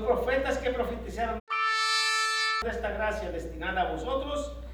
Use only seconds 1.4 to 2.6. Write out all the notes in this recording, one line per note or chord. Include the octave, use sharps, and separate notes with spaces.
A4 D6 E6 D7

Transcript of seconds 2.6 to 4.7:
de esta gracia destinada a vosotros,